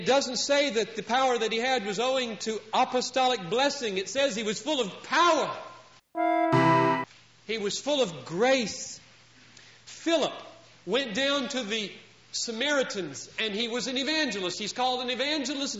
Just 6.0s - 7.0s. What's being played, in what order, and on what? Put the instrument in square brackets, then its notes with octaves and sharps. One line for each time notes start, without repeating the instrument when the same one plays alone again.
[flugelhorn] E4 [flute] F5
[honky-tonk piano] C3 E3 [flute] B5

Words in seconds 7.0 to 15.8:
He was full of grace. Philip went down to the Samaritans and he was an evangelist. He's called an evangelist